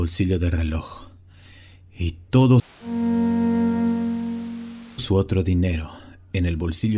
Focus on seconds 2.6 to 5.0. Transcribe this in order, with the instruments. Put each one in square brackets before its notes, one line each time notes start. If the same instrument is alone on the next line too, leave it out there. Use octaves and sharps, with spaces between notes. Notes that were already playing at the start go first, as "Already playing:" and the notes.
[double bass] F#2 A#3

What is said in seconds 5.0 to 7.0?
su otro dinero en el bolsillo